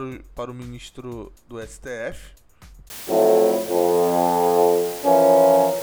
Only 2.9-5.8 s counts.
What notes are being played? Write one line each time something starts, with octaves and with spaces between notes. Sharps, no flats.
F2 A2 F#3 A3 E4
F2
E3 F3 C#4 E4 A#4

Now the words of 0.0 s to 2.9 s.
o, para o ministro do STF,